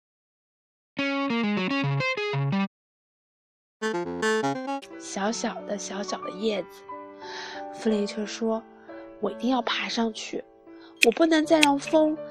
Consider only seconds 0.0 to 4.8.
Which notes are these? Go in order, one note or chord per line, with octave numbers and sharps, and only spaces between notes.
C#4
A#3
G#3
F#3
C#4
C#3
C5
G#4
C#3
G3
A3
F3
F2
A3
C#3
C4
C#4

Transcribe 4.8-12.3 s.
小小的小小的叶子。弗雷彻说：“我一定要爬上去。”我不能再让风